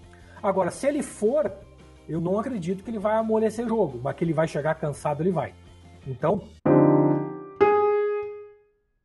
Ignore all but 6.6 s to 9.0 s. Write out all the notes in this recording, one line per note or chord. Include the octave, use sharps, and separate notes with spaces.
D3 F3 C4 D#4 G4
G#4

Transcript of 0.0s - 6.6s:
Agora, se ele for, eu não acredito que ele vai amolecer jogo, mas que ele vai chegar cansado, ele vai. Então,